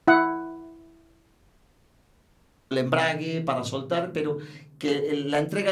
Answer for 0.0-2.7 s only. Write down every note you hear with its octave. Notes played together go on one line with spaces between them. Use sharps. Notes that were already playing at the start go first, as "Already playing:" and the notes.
E4 F#5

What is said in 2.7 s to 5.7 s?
el embrague para soltar, pero que el- la entrega